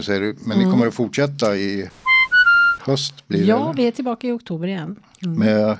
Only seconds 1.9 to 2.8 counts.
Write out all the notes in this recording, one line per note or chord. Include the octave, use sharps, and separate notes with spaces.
C6
F#6
F6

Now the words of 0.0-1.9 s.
säger du, men mm. ni kommer att fortsätta i